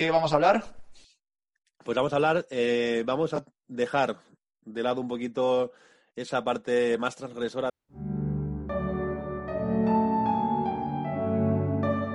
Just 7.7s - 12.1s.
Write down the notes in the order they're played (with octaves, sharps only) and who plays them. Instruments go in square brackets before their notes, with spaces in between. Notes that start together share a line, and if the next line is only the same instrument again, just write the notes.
[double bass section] D2 D3 G3
[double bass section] D2 C#3 F#3 [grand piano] D5
[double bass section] A#2 F#3 A3 C#4 [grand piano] D#5
[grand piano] A5
[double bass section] D2 D3 F#3 A#3 [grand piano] G#5
[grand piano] G5
[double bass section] G2 D3 F#3 A3 C#4 [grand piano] E5
[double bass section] A3 [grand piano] D5